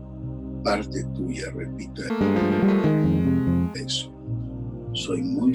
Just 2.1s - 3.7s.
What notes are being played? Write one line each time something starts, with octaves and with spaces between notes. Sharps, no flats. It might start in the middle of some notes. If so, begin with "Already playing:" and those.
Already playing: A3 A#3
G2 G#3
F3
G2
F3
G3
A3
D#3 G#3
F2
C3
F2